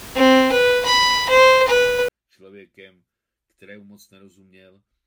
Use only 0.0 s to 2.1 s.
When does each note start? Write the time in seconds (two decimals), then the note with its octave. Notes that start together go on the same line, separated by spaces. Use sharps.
0.16 C4
0.52 B4
0.85 B5
1.29 C5
1.68 B4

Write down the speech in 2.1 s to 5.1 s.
člověkem, kterému moc nerozuměl,